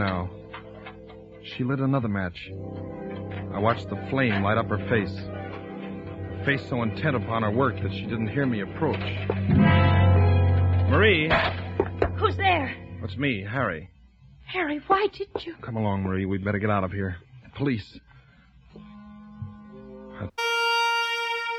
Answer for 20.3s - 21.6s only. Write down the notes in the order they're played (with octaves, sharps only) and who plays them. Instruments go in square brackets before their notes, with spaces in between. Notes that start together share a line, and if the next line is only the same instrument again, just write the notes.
[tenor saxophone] A#4